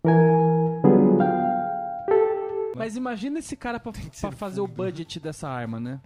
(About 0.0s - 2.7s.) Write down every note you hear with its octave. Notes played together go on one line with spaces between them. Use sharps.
E3 A#4 G#5
D3 F#3 G3 B3 F4 G#4
F5 G5
G4 A4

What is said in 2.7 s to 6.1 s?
né? Mas imagina esse cara pra, pra fazer o budget dessa arma, né?